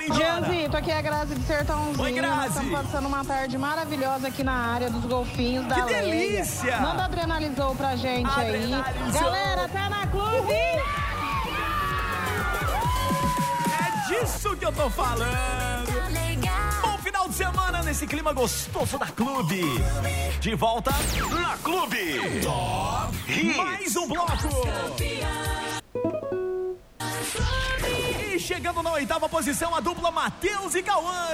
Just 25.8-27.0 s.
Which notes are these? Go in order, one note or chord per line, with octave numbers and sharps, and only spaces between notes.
B4
E4
D#5
C#5
F#4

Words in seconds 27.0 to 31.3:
E chegando na oitava posição, a dupla Matheus e Cauã